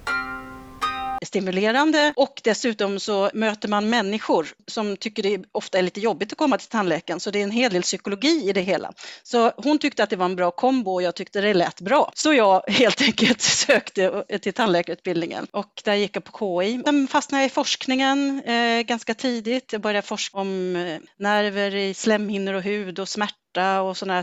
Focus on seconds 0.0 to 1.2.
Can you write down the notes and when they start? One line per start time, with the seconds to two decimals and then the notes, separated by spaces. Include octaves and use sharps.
0.07 C4 G4 F6
0.82 C4 G4 D#6